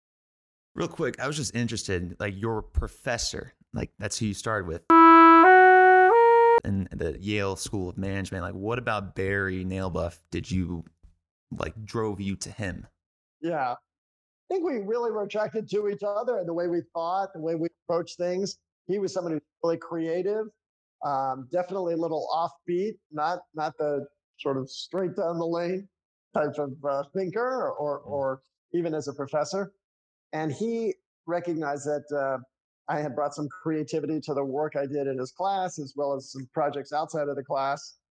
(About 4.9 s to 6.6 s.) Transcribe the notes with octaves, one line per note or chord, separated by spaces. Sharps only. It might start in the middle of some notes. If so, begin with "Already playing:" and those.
Already playing: E4
F#4
A#4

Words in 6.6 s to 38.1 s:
in the Yale School of Management. Like, what about Barry Nalebuff did you like drove you to him? Yeah. I think we really were attracted to each other and the way we thought, the way we approached things. He was someone who's really creative, um, definitely a little offbeat, not not the sort of straight down the lane type of uh, thinker or, mm. or even as a professor. And he recognized that uh, I had brought some creativity to the work I did in his class, as well as some projects outside of the class.